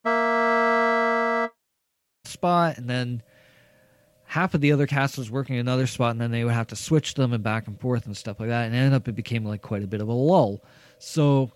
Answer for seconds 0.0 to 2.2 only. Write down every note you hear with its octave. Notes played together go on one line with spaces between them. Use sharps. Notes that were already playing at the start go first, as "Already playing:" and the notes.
A#3 E5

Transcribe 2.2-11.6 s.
spot, and then half of the other cast was working another spot, and then they would have to switch them and back and forth and stuff like that. And ended up, it became like quite a bit of a lull. So